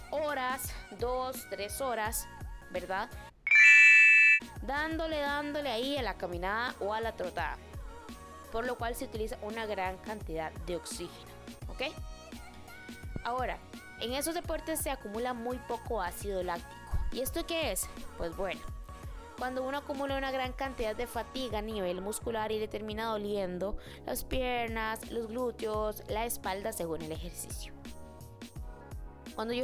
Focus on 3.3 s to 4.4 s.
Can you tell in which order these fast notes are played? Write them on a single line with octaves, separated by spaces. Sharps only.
C#7 D7 A6 B6 E7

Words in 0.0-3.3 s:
horas, dos, tres horas, ¿verdad?